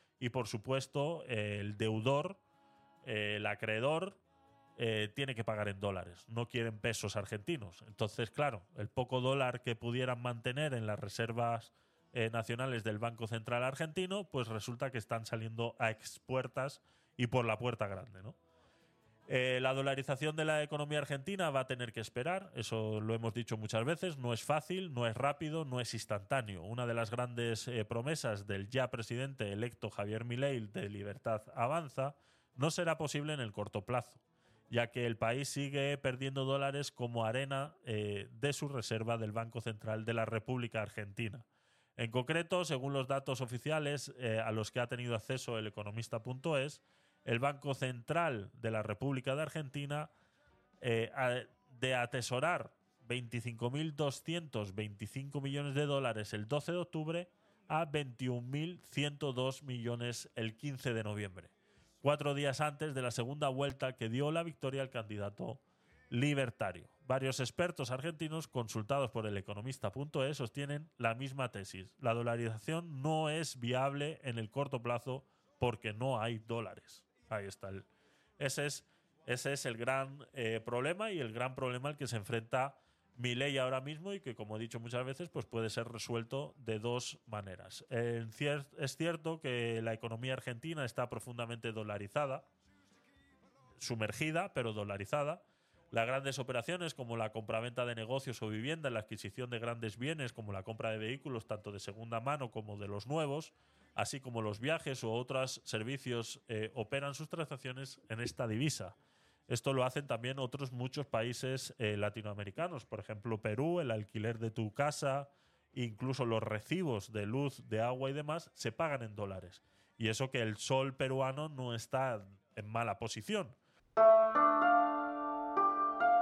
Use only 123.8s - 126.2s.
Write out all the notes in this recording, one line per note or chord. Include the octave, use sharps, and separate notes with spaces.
A3
D4
F5
G4
F5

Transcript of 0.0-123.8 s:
y, por supuesto, el deudor, el acreedor, eh, tiene que pagar en dólares, no quieren pesos argentinos. Entonces, claro, el poco dólar que pudieran mantener en las reservas eh, nacionales del Banco Central argentino, pues resulta que están saliendo a expuertas y por la puerta grande, ¿no? Eh, la dolarización de la economía argentina va a tener que esperar, eso lo hemos dicho muchas veces, no es fácil, no es rápido, no es instantáneo. Una de las grandes promesas del ya presidente electo Javier Milei de Libertad Avanza no será posible en el corto plazo ya que el país sigue perdiendo dólares como arena eh, de su reserva del Banco Central de la República Argentina. En concreto, según los datos oficiales eh, a los que ha tenido acceso el economista.es, el Banco Central de la República de Argentina, eh, de atesorar 25.225 millones de dólares el 12 de octubre a 21.102 millones el 15 de noviembre cuatro días antes de la segunda vuelta que dio la victoria al candidato libertario. Varios expertos argentinos consultados por el economista.es sostienen la misma tesis. La dolarización no es viable en el corto plazo porque no hay dólares. Ahí está. El, ese, es, ese es el gran eh, problema y el gran problema al que se enfrenta mi ley ahora mismo y que, como he dicho muchas veces, pues puede ser resuelto de dos maneras. es cierto que la economía argentina está profundamente dolarizada, sumergida, pero dolarizada. Las grandes operaciones como la compraventa de negocios o viviendas, la adquisición de grandes bienes como la compra de vehículos tanto de segunda mano como de los nuevos, así como los viajes u otros servicios eh, operan sus transacciones en esta divisa. Esto lo hacen también otros muchos países eh, latinoamericanos, por ejemplo Perú, el alquiler de tu casa, incluso los recibos de luz, de agua y demás se pagan en dólares. Y eso que el sol peruano no está en mala posición.